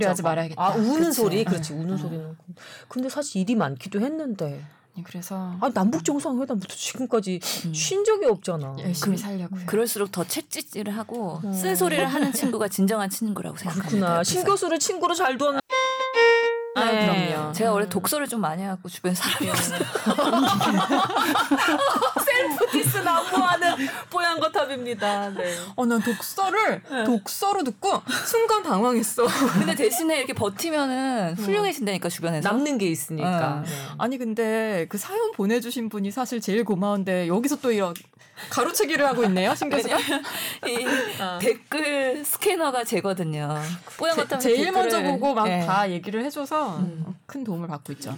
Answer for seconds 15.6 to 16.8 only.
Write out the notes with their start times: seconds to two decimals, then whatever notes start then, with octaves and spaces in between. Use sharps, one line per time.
15.71 C5
16.14 A#4